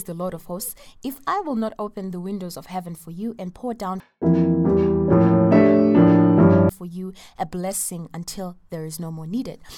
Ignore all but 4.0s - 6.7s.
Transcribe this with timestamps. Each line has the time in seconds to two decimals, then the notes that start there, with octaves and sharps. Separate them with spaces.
4.22 F2 E3 A#3 E4
4.65 E2 E3 G3
5.08 A2 F3 A#3 C#4
5.51 A3 D4 G4 C#5 E5
5.95 A2 F3 A#3 D4
6.38 G2 F3 C#4 E4